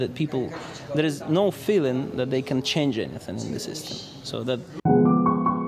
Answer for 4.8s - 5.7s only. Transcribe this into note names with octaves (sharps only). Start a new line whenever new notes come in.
F3 G#3 B3 F#5
D6
C#6
C#6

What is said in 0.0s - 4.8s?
the people there is no feeling that they can change anything in the system. So that